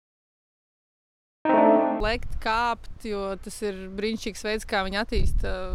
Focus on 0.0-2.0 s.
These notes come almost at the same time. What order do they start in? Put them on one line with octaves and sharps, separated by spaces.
D#4 C4 A3 D4